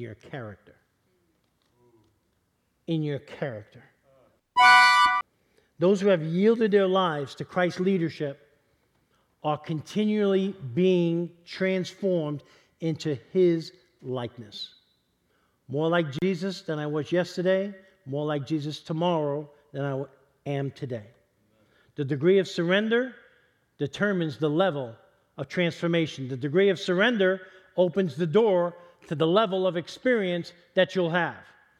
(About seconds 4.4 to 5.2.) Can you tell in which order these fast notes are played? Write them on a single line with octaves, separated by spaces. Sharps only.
B5 F#5 D6 F#6